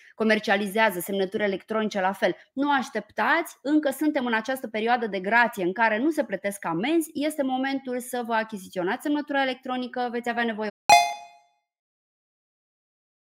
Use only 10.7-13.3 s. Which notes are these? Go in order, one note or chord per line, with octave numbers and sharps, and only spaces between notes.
F5 G#5